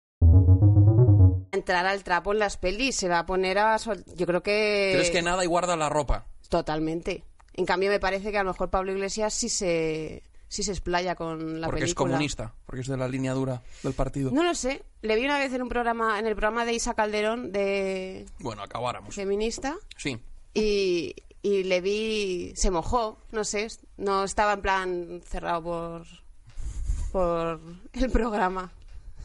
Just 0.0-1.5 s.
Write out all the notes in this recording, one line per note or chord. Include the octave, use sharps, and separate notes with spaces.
E2
F#2
F#2
G#2
G#2
A2
B2
G#2
F#2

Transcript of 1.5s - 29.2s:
entrar al trapo en las pelis, se va a poner a... sol- Yo creo que... ¿Crees que nada y guarda la ropa? Totalmente. En cambio, me parece que a lo mejor Pablo Iglesias sí se, sí se explaya con la porque es película. comunista, porque es de la línea dura del partido. No lo sé. Le vi una vez en un programa, en el programa de Isa Calderón de Bueno, acabáramos. feminista Sí. y, y le vi, se mojó, no sé, no estaba en plan cerrado por, por el programa.